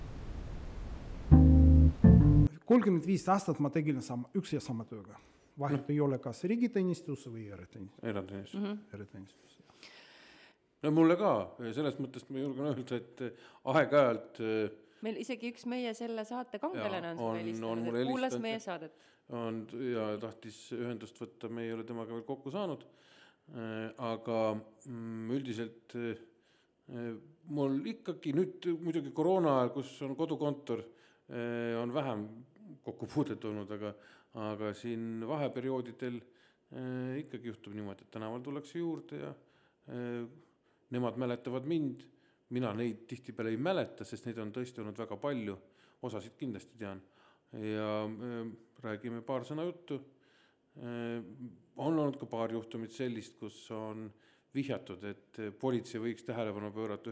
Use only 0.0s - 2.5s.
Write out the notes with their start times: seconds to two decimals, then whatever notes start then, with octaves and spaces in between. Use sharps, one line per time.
1.31 D#2 D#3 C4
2.04 D2 A#2 F3 A3
2.20 G#1 D3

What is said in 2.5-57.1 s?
kolmkümmend viis aastat ma tegelen sama, üks ja sama tööga. Vahet ei ole, kas riigiteenistus või erateenistus. erateenistus mm. -hmm. erateenistus, jah. no mulle ka, selles mõttes ma julgen öelda, et aeg-ajalt meil isegi üks meie selle saate kangelane on sulle helistanud, et kuulas meie saadet. on ja tahtis ühendust võtta, me ei ole temaga veel kokku saanud. aga mm, üldiselt mul ikkagi nüüd muidugi koroona ajal, kus on kodukontor, on vähem kokkupuudet olnud, aga, aga siin vaheperioodidel ikkagi juhtub niimoodi, et tänaval tullakse juurde ja nemad mäletavad mind, mina neid tihtipeale ei mäleta, sest neid on tõesti olnud väga palju, osasid kindlasti tean ja räägime paar sõna juttu. on olnud ka paar juhtumit sellist, kus on äh, vihjatud, et politsei võiks tähelepanu pöörata